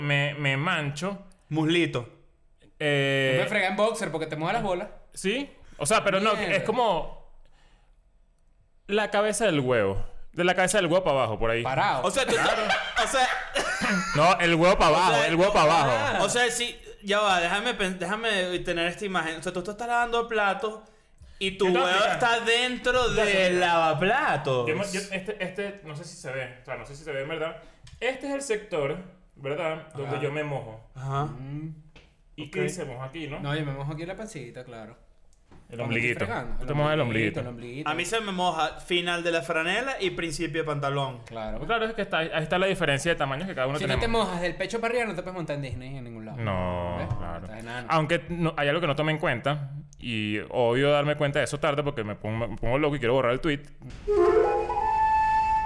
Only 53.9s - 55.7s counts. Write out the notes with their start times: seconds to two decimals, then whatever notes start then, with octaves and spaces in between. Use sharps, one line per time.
54.08 G#4
54.17 F4
54.26 A4
54.36 B4
54.44 G#5
54.57 G#5
54.70 B5
54.75 G#5
54.81 A5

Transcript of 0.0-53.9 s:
Me, me mancho. Muslito. eh, No me fregas en boxer porque te mueve las bolas. sí. O sea, pero no, es como la cabeza del huevo. De la cabeza del huevo para abajo, por ahí. Parado. O sea, tú... O sea... No, el huevo para abajo, o sea, el huevo para abajo. O sea, sí... Ya va, déjame, déjame tener esta imagen. O sea, tú te estás lavando el plato y tu huevo está dentro del lavaplatos. Yo yo- este, este, no sé si se ve, o sea, no sé si se ve en verdad. Este es el sector, ¿verdad? Donde Ajá. yo me mojo. Ajá. Mm. ¿Y Ok. qué se moja aquí, no? No, yo me mojo aquí la pancita, claro. el ombliguito. Tú te mojas el ombliguito. El ombliguito. A mí se me moja final de la franela y principio de pantalón. Claro. Claro, es que está, ahí está la diferencia de tamaños que cada uno Si tú tenemos. te mojas del pecho para arriba, no te puedes montar en Disney en ningún lado. No, ¿Ves? claro. Enano. Aunque no- hay algo que no tomé en cuenta y odio darme cuenta de eso tarde porque me pongo, me pongo loco y quiero borrar el tweet, Mm.